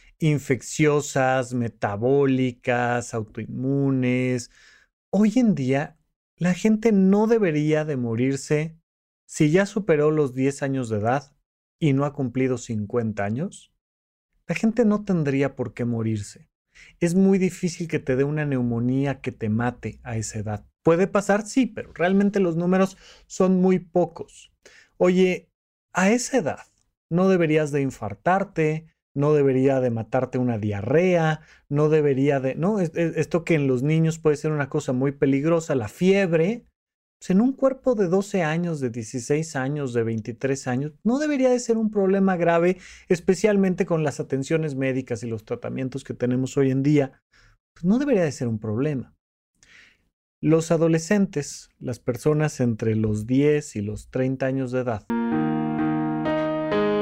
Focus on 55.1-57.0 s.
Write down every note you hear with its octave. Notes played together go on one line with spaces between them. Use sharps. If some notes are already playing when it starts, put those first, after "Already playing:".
Already playing: A#3 F4
D#3
D#3
D#4
G#3